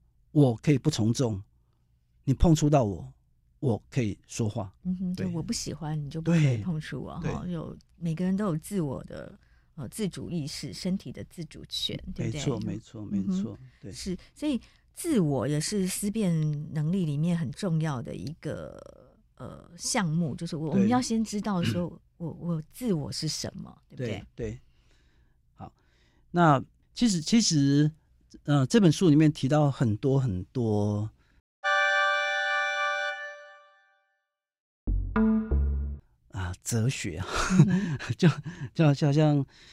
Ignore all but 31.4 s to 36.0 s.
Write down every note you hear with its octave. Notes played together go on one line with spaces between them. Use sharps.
D5 G5 D6 F#6
F#1
A3
C#2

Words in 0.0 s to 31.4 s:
我可以不从众，你碰触到我，我可以说话。嗯哼，对，我不喜欢你就不可以碰触我哈。有每个人都有自我的呃自主意识，身体的自主权，对不对？没错，没错，没错，对，是所以。自我也是思辨能力里面很重要的一个呃项目，就是我我们要先知道说 我我自我是什么，对不对？对，对。好，那其实其实，呃，这本书里面提到很多很多